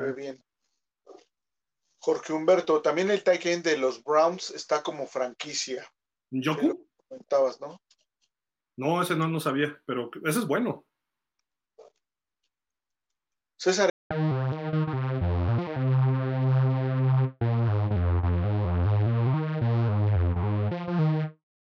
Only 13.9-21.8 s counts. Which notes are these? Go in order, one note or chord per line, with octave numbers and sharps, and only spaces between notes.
D#3
C3
D#3
D#3
D#3
C3
F2
A#2
F3
D#3
C3
A#2
G#2
G#2
F2
F2
G#2
F2
G#2
A#2
C3
D#3
A#2
G#2
F2
F2
G#2
F3
F3
D#3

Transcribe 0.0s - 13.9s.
ve bien. Jorge Humberto, también el tight end de los Browns está como franquicia. ¿Yoku? Comentabas, ¿no? No, ese no, no sabía, pero ese es bueno. César